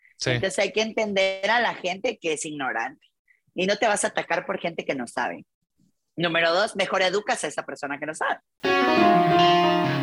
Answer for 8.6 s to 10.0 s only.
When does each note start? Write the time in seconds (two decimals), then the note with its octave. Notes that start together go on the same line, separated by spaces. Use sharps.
8.64 C#4 F#4
8.81 B3
8.88 D#4
8.97 G#3 F4
9.14 F3
9.26 D#3 F4
9.39 F3
9.63 D#4
9.84 C#3